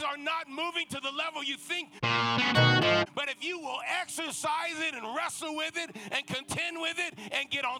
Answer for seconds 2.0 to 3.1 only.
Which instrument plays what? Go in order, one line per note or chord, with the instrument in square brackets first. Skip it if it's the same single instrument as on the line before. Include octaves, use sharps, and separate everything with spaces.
[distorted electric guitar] A#2
B3 C#4
[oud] D2 B2 D#3 [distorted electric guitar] F#4
[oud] G#2 [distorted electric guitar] F3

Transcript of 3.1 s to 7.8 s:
But if you will exercise it and wrestle with it and contend with it and get on